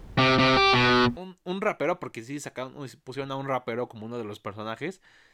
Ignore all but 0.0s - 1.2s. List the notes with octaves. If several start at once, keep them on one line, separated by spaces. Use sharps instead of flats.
C3
C3
G4
B2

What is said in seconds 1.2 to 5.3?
un, rapero, porque sí sacaron, pusieron a un rapero como uno de los personajes.